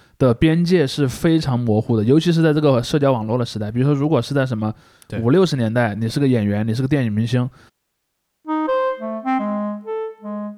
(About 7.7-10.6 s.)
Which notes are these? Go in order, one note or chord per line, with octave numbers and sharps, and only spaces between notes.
D#4
C5
A3
C4
G#3
A4
G#3